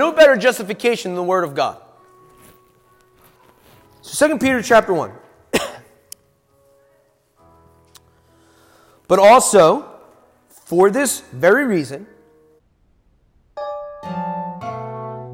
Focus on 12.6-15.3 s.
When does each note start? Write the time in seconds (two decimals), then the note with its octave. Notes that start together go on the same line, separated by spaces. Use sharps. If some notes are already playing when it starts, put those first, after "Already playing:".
13.57 D5 G#5
14.03 F3 F#3 D#5 A5
14.61 B2 A3 F5 C#6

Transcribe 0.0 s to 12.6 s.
no better justification than the Word of God. So 2 Peter chapter 1. but also, for this very reason,